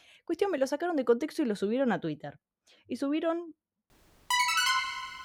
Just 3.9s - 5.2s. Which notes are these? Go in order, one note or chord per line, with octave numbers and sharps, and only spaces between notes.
B5
C#7
E6
F#6
C6